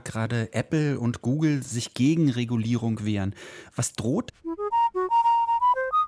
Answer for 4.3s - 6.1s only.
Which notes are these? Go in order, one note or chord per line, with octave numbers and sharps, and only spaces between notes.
E4
G#4
A#5
F#4
A#5
A#5
A#5
B5
C5
D#6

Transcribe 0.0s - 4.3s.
gerade Apple und Google sich gegen Regulierung wehren. Was droht